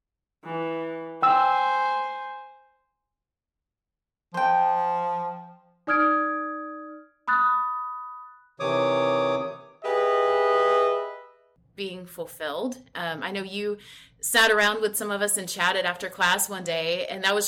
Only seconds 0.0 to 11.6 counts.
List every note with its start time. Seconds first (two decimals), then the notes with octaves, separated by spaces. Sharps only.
0.44 E3
1.22 C5 G5 G#5 E6
4.34 F3 C5 G5
5.87 D#4 D5 D#6 F6 G#6 D7
7.28 B5 D#6 F#6 A6
8.60 C3 D#3 E3 C#5 D6 D#6
9.84 G4 G#4 B4 D#5 E5